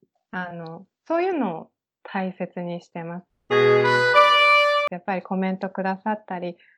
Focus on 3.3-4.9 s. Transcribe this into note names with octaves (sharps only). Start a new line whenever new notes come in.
B2 G#3 G#4
B4
D5